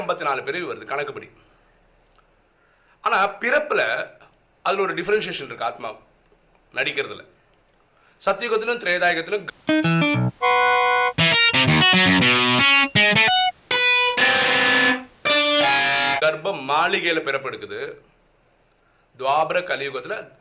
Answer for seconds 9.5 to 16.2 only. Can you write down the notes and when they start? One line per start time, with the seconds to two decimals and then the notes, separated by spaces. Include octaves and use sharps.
9.69 D#4
9.84 E3
10.01 D4
10.14 B1
10.42 B4 F#5 C6 C#6
11.19 E3
11.32 A#4
11.54 C3
11.68 D#2
11.81 F#4
11.93 F#3
12.06 F#2
12.21 B2
12.59 C#4
12.96 G#3
13.16 A3
13.28 F#5
13.71 B4
14.18 B3 C4
15.26 D4 D5
15.61 F5 G#5